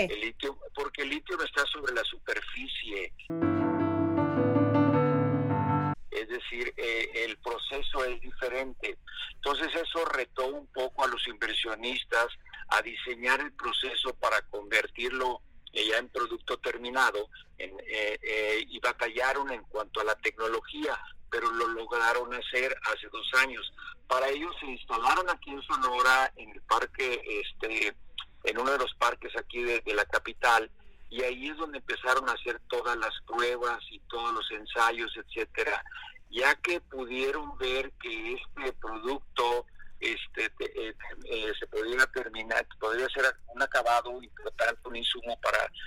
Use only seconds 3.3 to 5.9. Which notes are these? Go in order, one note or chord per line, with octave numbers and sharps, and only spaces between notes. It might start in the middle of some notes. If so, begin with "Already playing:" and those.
Already playing: E3
G1 E4
G2
G1 E4
E3
D3 D4
A1 B3
A1 D4
D3 D4
D4
D3 B3
A1
A1
G2
D3